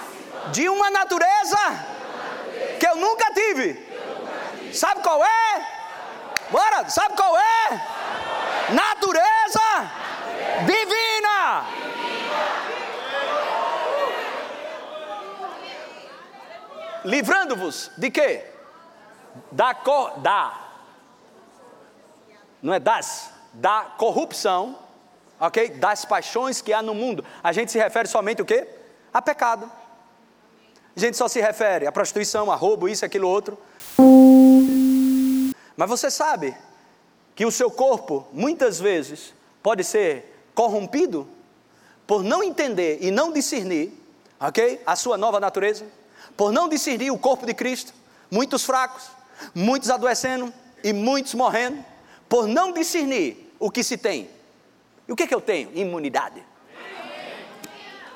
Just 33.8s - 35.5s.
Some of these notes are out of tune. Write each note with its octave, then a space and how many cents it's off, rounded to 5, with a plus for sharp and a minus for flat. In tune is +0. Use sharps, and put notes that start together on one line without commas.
C4 +0
C4 +5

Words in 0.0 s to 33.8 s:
de uma natureza que eu nunca tive. Sabe qual é? Bora, sabe qual é? Natureza divina. Livrando-vos de quê? Da, cor, da, não é das, da corrupção, ok? Das paixões que há no mundo. A gente se refere somente o quê? A pecado. A gente só se refere a prostituição, a roubo, isso, aquilo, outro.